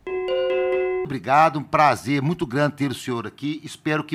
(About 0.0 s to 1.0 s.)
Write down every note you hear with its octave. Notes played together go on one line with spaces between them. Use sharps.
F#4
C5
F#4
F#4